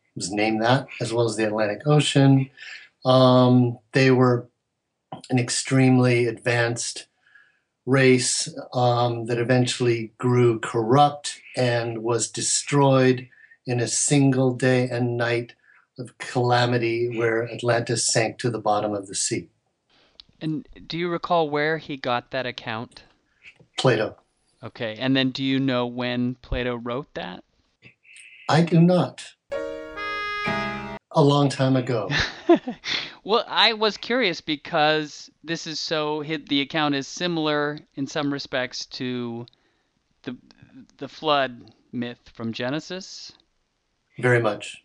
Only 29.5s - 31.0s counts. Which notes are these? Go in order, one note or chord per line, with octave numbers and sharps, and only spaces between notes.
D#4 A#4 C#5
G#4
C2 G#3 D7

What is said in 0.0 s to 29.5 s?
was named that, as well as the Atlantic Ocean. Um, they were an extremely advanced race um, that eventually grew corrupt and was destroyed in a single day and night of calamity where Atlantis sank to the bottom of the sea. And do you recall where he got that account? Plato. Okay. And then do you know when Plato wrote that? I do not.